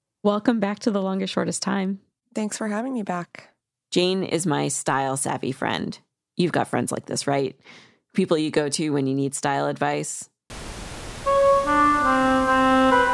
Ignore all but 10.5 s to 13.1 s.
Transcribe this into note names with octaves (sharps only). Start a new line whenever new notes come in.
C#5
D4
C4
C4
B4